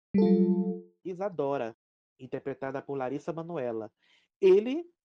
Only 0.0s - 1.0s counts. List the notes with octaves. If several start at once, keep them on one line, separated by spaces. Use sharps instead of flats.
F#3 G3 F4 A4